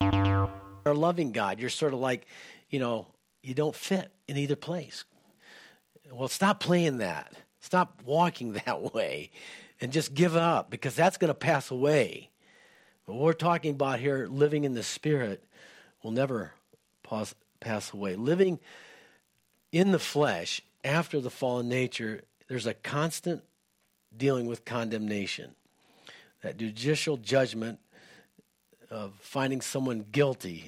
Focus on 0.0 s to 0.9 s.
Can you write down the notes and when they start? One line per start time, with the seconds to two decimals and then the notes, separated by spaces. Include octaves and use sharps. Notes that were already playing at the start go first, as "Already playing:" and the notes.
0.01 G2
0.13 G2
0.25 G2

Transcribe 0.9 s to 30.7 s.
are loving God. You're sort of like, you know, you don't fit in either place. Well, stop playing that. Stop walking that way and just give up because that's going to pass away. What we're talking about here, living in the Spirit, will never pass, pass away. Living in the flesh after the fallen nature, there's a constant dealing with condemnation. That judicial judgment of finding someone guilty,